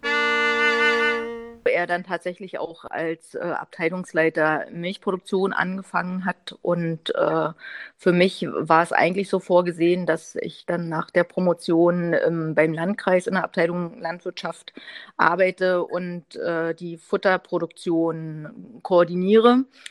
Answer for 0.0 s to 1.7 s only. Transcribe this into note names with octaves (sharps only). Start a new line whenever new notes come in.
A#3 D4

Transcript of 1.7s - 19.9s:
er dann tatsächlich auch als äh, Abteilungsleiter Milchproduktion angefangen hat. Und äh, für mich war es eigentlich so vorgesehen, dass ich dann nach der Promotion ähm, beim Landkreis in der Abteilung Landwirtschaft arbeite und äh, die Futterproduktion koordiniere.